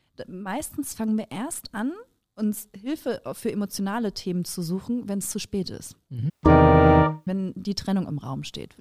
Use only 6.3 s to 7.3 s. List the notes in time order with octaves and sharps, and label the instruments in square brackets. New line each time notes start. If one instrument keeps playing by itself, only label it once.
[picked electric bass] E2 C3 [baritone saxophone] D#3 [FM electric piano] D#4 [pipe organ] A#4 D5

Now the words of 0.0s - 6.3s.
meistens fangen wir erst an, uns Hilfe für emotionale Themen zu suchen, wenn es zu spät ist, mhm.